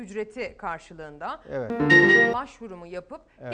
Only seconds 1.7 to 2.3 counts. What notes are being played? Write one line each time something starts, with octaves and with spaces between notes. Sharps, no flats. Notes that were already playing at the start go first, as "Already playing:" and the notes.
Already playing: A#3
D3
F3 A#6
G3
A#6
A#3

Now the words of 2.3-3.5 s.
başvurumu yapıp Evet.